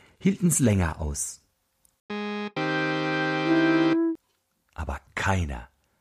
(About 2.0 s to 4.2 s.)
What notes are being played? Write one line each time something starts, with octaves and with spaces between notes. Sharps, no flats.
G#3
D#3 C4 G4
E4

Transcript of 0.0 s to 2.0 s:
hielten's länger aus,